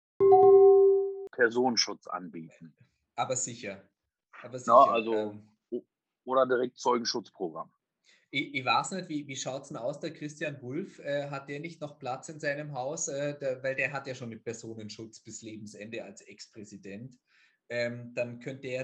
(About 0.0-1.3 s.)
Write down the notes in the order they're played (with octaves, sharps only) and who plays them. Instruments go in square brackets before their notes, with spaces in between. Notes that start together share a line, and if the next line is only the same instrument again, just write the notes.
[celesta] G4
F#5
G4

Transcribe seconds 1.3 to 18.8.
Personenschutz anbieten. Aber sicher. Aber sicher. Ja, also, ähm, oder direkt Zeugenschutzprogramm. Ich, ich, weiß nicht, wie, wie schaut es denn aus, der Christian Wulff? Äh, hat der nicht noch Platz in seinem Haus? Äh, der, weil der hat ja schon mit Personenschutz bis Lebensende als Ex-Präsident ähm, dann könnte er